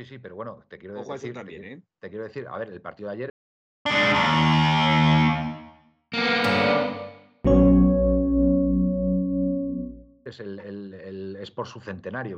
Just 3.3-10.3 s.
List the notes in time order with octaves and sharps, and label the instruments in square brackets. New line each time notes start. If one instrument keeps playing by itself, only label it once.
[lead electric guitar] G#3 D4
D#2
[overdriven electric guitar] A#3 B3
[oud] G2 D3 C#4
[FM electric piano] A#1 F#3 B3 C#4 C#5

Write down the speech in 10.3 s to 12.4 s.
es el, es por su centenario,